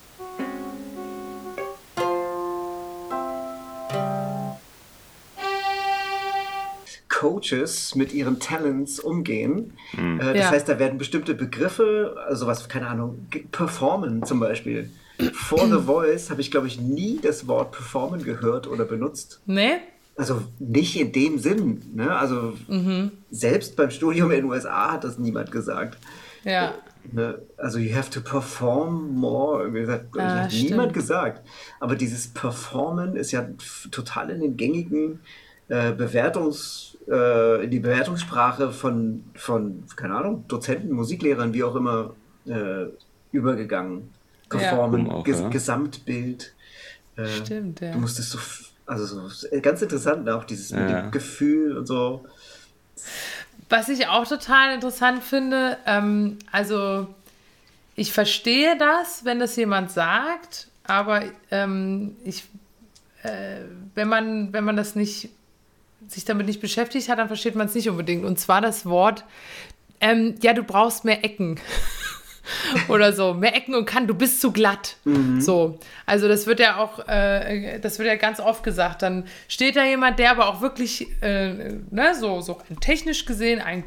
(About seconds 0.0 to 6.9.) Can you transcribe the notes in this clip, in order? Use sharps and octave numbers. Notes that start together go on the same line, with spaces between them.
F#4
G#3 C4 C#4
F#4
F#4
G4 C#5
F3 F4 C5
C4 E5
C#3 G3
G4